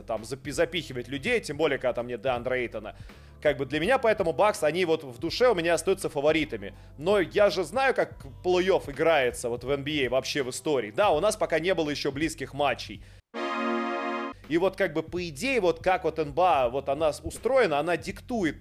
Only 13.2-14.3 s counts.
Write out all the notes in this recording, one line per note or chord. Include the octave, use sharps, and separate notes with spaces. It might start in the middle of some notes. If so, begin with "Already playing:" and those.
A#3 C#4 F4 D#5 C6 D#6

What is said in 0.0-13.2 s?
Там запи- запихивать людей, тем более, когда там нет Деандра Эйтона. Как бы для меня поэтому Бакс, они вот в душе у меня остаются фаворитами. Но я же знаю, как плей-офф играется вот в NBA а вообще в истории. Да, у нас пока не было еще близких матчей.